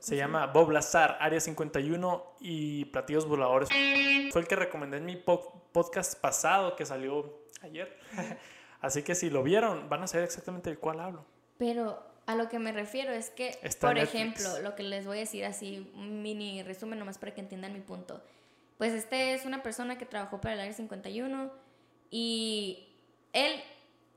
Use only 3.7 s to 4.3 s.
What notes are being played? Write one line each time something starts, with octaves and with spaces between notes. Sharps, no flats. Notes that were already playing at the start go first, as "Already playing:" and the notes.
C#4
C#4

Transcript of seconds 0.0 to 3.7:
Se llama Bob Lazar, Área 51 y Platillos Voladores.